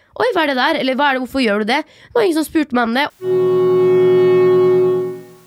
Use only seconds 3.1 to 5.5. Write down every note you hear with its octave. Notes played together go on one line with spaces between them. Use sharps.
B2 E3 F3 A#3 C#4 F#4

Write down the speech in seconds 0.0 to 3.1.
Oi, hva er det der? Eller er det, hvorfor gjør du det? Det var ingen som spurte meg om det.